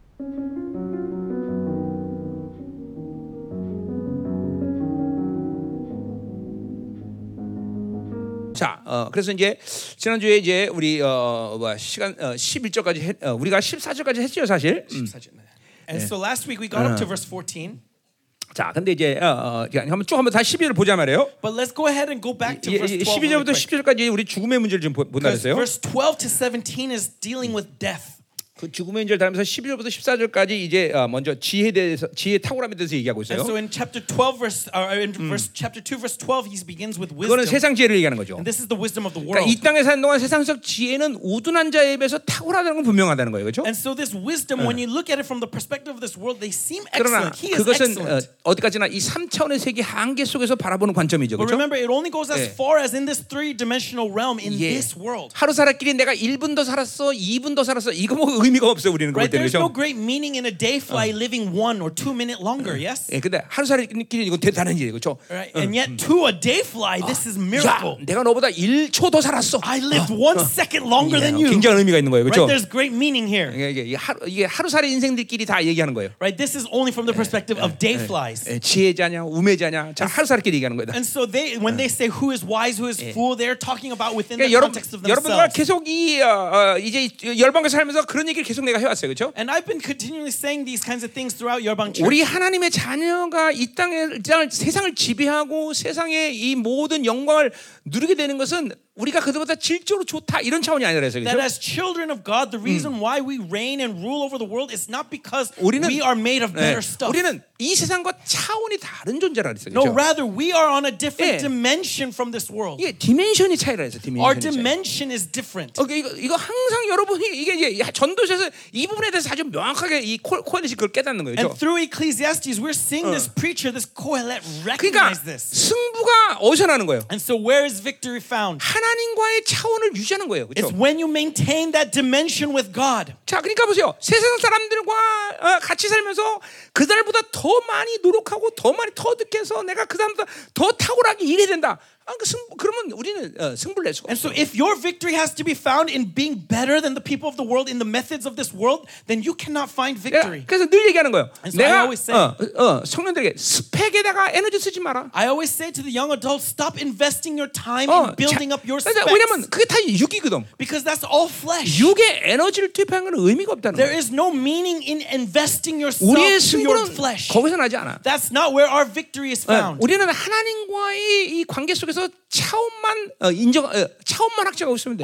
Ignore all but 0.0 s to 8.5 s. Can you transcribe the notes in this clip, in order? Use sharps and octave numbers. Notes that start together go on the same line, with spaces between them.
C#4
C#4
F4
F#3
F4
F#3
B3
F#2
D#3
F#3
B3
D#3
F#3
C#4
A#3
D#3
A#3
A#3
F#2
G#3
B3
C#3
F#2
C#3
C#4
D#3
C#4
F#3
D#3
D#3
B3
G#2
G#2
F#3
G#2
B3
G#2
G#2
G#2
G#2
G#2
G#3
G#2
A#3